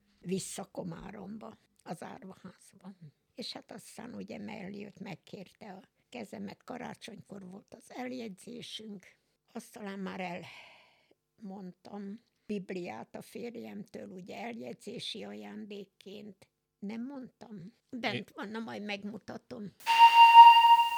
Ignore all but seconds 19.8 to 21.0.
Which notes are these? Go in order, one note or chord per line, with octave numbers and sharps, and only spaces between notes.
A#5